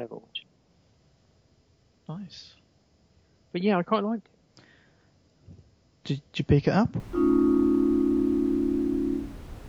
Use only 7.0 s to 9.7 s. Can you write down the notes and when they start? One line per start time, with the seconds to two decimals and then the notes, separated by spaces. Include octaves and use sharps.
7.13 A3 C#4 D#4 F4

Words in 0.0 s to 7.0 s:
level, which, Nice. But yeah, I quite liked it. Did you pick it up